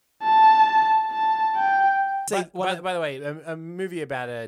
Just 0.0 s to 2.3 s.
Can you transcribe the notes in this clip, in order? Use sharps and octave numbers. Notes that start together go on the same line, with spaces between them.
A5
A5
G5